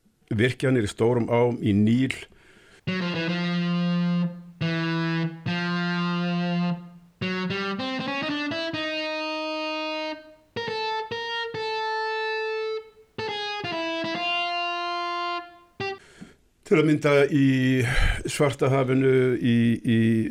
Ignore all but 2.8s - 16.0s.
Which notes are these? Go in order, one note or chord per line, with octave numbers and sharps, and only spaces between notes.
F#3
F3
E3
F3
E3
F3
F#3
G3
C4
C4
C#4
D#4
D4
E4
D#4
A#4
A4
A#4
A4
A4
G#4
F4
E4
E4
F4
G4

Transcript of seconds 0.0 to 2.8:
virkjanir í stórum ám í Níl